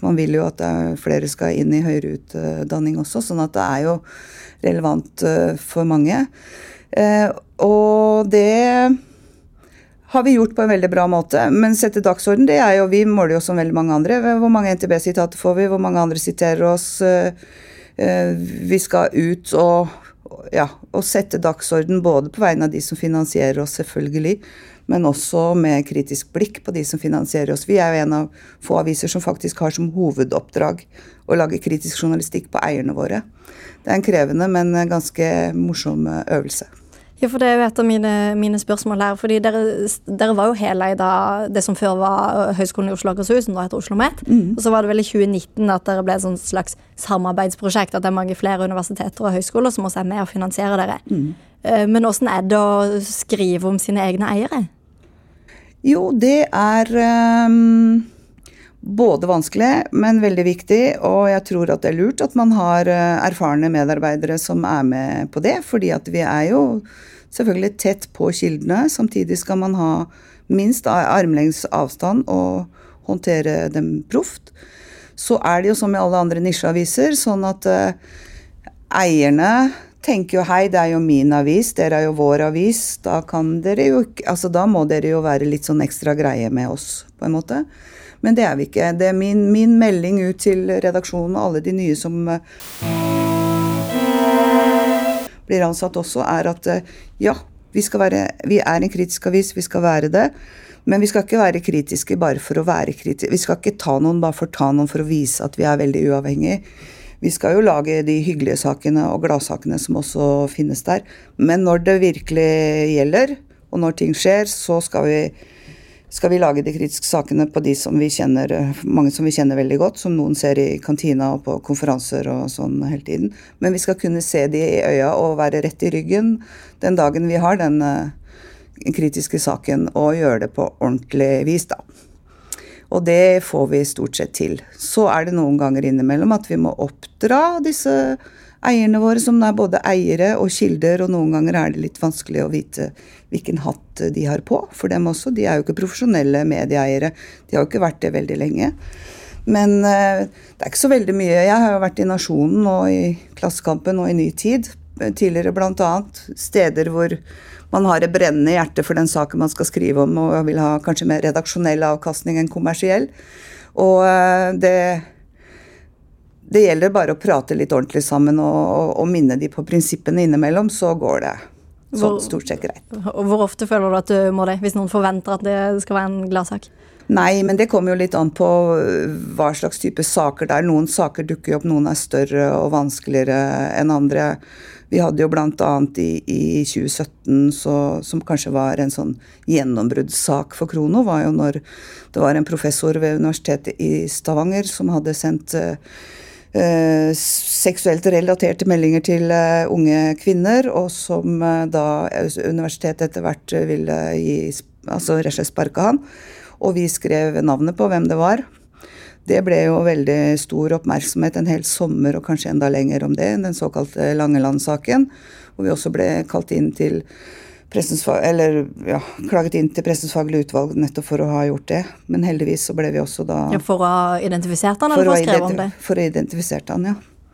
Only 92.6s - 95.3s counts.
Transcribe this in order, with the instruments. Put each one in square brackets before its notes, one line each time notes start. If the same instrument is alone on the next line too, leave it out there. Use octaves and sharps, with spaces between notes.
[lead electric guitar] A2 E3 [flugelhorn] E4
[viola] B3 C4 [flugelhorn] A#4 [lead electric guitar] E5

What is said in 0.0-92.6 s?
Man vil jo at er flere skal inn i høyere utdanning også, sånn at det er jo relevant eh, for mange. Eh, og det har vi gjort på en veldig bra måte. Men sette dagsorden, det er jo Vi måler jo som veldig mange andre. Hvor mange NTB-sitater får vi? Hvor mange andre siterer oss? Eh, eh, Vi skal ut og, ja, og sette dagsorden både på vegne av de som finansierer oss, selvfølgelig, men også med kritisk blikk på de som finansierer oss. Vi er jo en av få aviser som faktisk har som hovedoppdrag å lage kritisk journalistikk på eierne våre. Det er en krevende, men ganske morsom øvelse. Ja, for Det er jo et av mine, mine spørsmål her. fordi dere, dere var jo heleid av det som før var Høgskolen i Oslo og Akershus, nå heter Oslo Met. Mm. Og så var det vel i 2019 at dere ble et slags samarbeidsprosjekt. At det er mange flere universiteter og høyskoler som også er med og finansierer dere. Mm. Eh, men åssen er det å skrive om sine egne eiere? Jo, det er um, både vanskelig, men veldig viktig. Og jeg tror at det er lurt at man har eh, erfarne medarbeidere som er med på det. Fordi at vi er jo selvfølgelig tett på kildene. Samtidig skal man ha minst armlengdes avstand og håndtere dem proft. Så er det jo som i alle andre nisjeaviser, sånn at uh, eierne tenker jo hei, det er jo min avis, dere er jo vår avis. Da kan dere jo Altså da må dere jo være litt sånn ekstra greie med oss, på en måte. Men det er vi ikke. Er min, min melding ut til redaksjonen og alle de nye som uh,